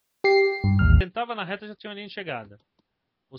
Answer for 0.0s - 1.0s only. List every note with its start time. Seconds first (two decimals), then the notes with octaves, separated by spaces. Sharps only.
0.24 G4 C7
0.64 G2
0.79 A1 D#2 F6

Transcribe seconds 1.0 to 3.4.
entrava na reta já tinha uma linha de chegada. O